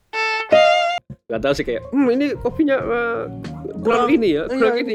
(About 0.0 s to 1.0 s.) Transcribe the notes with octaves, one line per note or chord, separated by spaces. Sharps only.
A4
D#5 F5